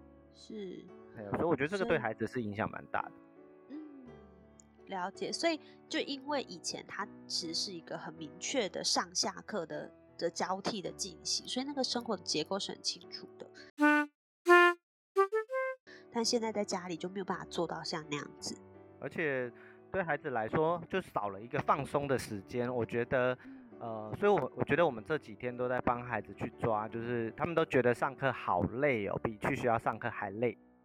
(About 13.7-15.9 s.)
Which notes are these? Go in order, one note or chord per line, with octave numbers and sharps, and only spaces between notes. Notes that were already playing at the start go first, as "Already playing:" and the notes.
D4
F4
G4
A4
C5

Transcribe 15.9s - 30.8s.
但现在在家里就没有办法做到像那样子，而且对孩子来说就少了一个放松的时间。我觉得。呃，所以，我我觉得我们这几天都在帮孩子去抓，就是他们都觉得上课好累哦，比去学校上课还累。